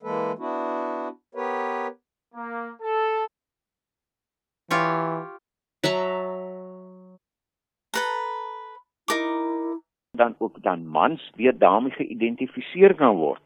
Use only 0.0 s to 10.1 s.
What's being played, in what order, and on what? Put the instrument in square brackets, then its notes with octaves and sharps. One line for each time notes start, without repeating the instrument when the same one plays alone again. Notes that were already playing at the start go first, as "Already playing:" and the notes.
[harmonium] E3 G#3 A#3 A4 B4
B3 D4 E4 F#4
B3 G4 A#4 B4 C#5
[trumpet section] A#3
A4
[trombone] E3 [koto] F4 G4 C#5
[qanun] F#3 E5 A5 A#5
[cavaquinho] A4 B4 A#5
[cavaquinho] D#4 A#4 D6 [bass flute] E4